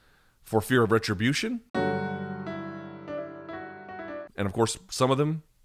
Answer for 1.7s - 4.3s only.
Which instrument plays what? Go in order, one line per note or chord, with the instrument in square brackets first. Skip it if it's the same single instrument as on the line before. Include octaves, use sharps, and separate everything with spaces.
[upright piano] G2 D3 F#3 [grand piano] F#4
[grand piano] E4
D4
E4
E4
F#4
F#4
E4
D4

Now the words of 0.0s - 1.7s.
for fear of retribution.